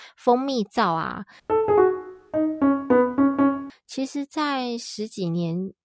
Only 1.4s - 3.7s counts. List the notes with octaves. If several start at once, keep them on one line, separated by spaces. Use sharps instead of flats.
A4
G#4
F#4
D#4
C#4
B3
C#4
C#4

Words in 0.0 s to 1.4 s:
蜂蜜皂啊，